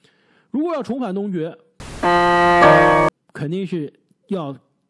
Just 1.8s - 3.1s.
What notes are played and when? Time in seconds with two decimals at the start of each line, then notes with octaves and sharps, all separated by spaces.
2.03 F3
2.61 D#3 C#5 D5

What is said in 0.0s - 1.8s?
如果要重返东决，